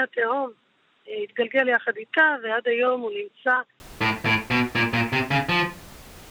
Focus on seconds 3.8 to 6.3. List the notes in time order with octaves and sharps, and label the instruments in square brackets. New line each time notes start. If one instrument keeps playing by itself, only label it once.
[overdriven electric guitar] A2
A2
B2
A#2
A#2
C3
C#3
F3